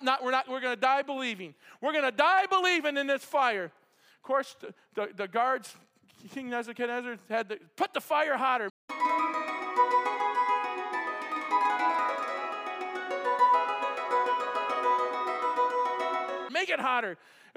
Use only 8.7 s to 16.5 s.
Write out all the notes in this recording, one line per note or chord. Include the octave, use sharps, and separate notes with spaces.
D#4 C#6
B5
D#4 E5
E4 D#6
D#5
F#4 C#6
F#4
B4 B5
B4 B5
G#4 C#6
G#4
B4 B5
G#4
F#4
F#4
E4 A5
D#5
D#4 A5
D#6
D#4
C#6
G#4 B5
G#5
G#4 F#5
E4 F#5
E5
E4 D#5
C#5 E5
D#5
F#4
E5
G#4
G#4
F#4
F#4
F#4 F#5
C#5
B4 A5
B4 B5
G#4 E5
G#4
C#5 D#5
F#4 E5
B4 F#5
B4 E5
C#5 D#5
G#4 E5
F#4 D#5
B4
D#5 E5
F#4
D#4 E5
B4
B4 D#5
B4
F#4 E5
F#4 E5
F#4
C#5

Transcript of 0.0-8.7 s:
Not we're not. We're going to die believing. We're going to die believing in this fire. Of course, the, the, the guards, King Nebuchadnezzar had to put the fire hotter,